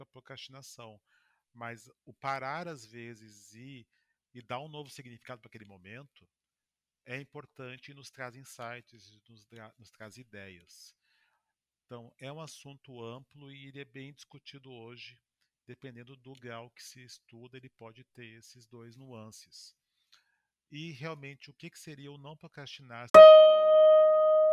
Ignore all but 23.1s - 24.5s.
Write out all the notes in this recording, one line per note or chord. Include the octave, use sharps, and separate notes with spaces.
D#5